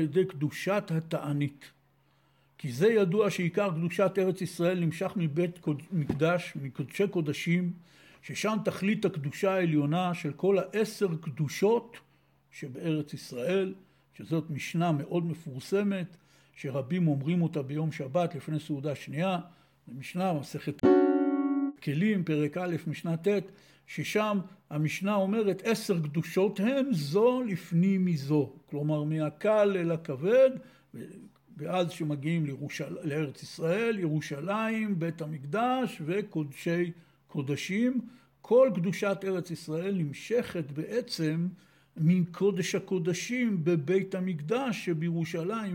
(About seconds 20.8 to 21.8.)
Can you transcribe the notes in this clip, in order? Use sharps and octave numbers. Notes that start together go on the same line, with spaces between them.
C#4 D4 F#4 C#5